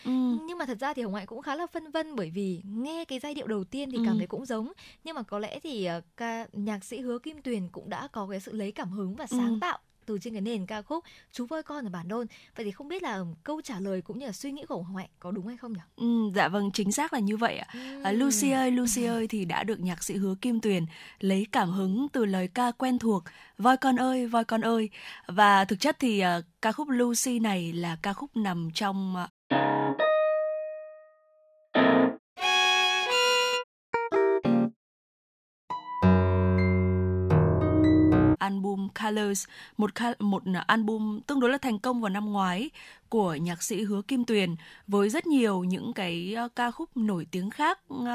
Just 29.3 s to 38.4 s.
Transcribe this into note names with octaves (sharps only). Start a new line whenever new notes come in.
C#3 C#4 D#4
D#5
B1 A#3 C4 E4 A4 D#5
F#4 G#5
B4 F6
A#4
E4 G4 G#4 A#4
C#3 F3 G3 A#3
B5
F#2
C7
D#1
D#4
B6
B1